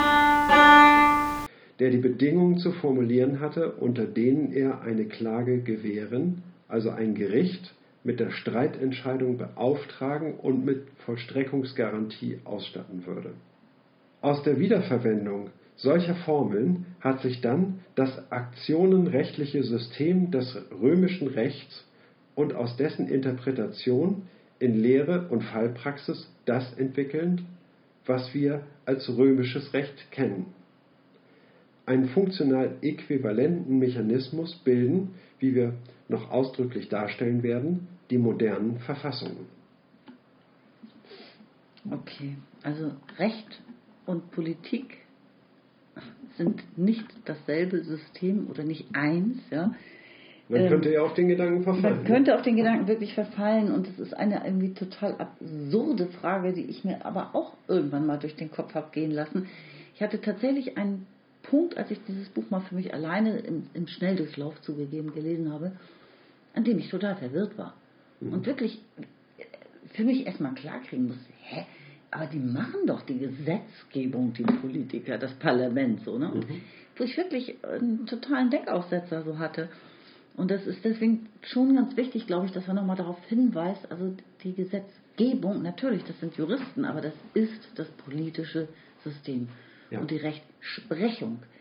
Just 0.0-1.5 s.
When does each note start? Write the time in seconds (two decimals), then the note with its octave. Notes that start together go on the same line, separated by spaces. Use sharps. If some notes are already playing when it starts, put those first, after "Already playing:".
Already playing: D4
0.49 D4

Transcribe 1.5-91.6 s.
der die Bedingungen zu formulieren hatte, unter denen er eine Klage gewähren, also ein Gericht mit der Streitentscheidung beauftragen und mit Vollstreckungsgarantie ausstatten würde. Aus der Wiederverwendung solcher Formeln hat sich dann das aktionenrechtliche System des römischen Rechts und aus dessen Interpretation in Lehre und Fallpraxis das entwickelnd, was wir als römisches Recht kennen. Einen funktional äquivalenten Mechanismus bilden, wie wir noch ausdrücklich darstellen werden, die modernen Verfassungen. Okay, also Recht und Politik sind nicht dasselbe System oder nicht eins, ja. Man ähm, könnte ja auf den Gedanken verfallen. Man könnte auf den Gedanken wirklich verfallen und es ist eine irgendwie total absurde Frage, die ich mir aber auch irgendwann mal durch den Kopf habe gehen lassen. Ich hatte tatsächlich einen Punkt, als ich dieses Buch mal für mich alleine im, im Schnelldurchlauf zugegeben gelesen habe, an dem ich total verwirrt war. Mhm. Und wirklich für mich erstmal klarkriegen musste, hä, aber die machen doch die Gesetzgebung, die Politiker, das Parlament, so, ne? Mhm. Wo ich wirklich einen totalen Denkaussetzer so hatte. Und das ist deswegen schon ganz wichtig, glaube ich, dass man nochmal darauf hinweist, also die Gesetzgebung, natürlich, das sind Juristen, aber das ist das politische System. Ja. Und die Rechtsprechung,